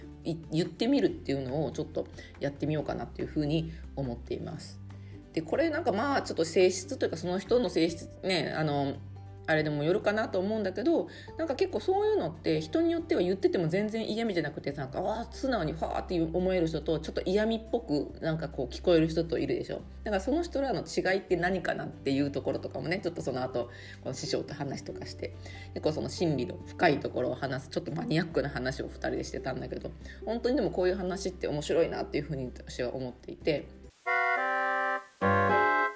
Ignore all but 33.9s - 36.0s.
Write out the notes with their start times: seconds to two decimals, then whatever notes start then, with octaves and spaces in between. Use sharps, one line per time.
34.07 F#4 B4 F5
34.37 C4 G4 D5
35.22 G2 F4 G4 C#5
35.49 D4 F#4 G#4 C5 E5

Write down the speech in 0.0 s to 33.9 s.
言ってみるっていうのをちょっとやってみようかなっていうふうに思っています。でこれなんかまあちょっと性質というかその人の性質ねあのあれでもよるかなと思うんだけどなんか結構そういうのって人によっては言ってても全然嫌味じゃなくてなんかわ素直にファーって思える人とちょっと嫌味っぽくなんかこう聞こえる人といるでしょだからその人らの違いって何かなっていうところとかもねちょっとその後この師匠と話とかして 結構その心理の深いところを話すちょっとマニアックな話を2人でしてたんだけど 本当にでもこういう話って面白いなっていうふうに私は思っていて。